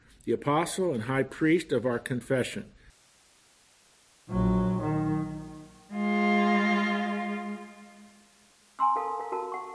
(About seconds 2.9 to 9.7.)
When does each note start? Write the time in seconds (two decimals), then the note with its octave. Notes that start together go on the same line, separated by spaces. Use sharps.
4.29 A#1 F#3
4.81 D#3
5.92 G#3 F4
8.79 G#5 A#5 C6 E6
8.96 A4 A#4 F5 A5
9.19 A#4 F5
9.32 F#4 A#4 A5
9.52 F#5 C#6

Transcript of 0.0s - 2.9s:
the apostle and high priest of our confession.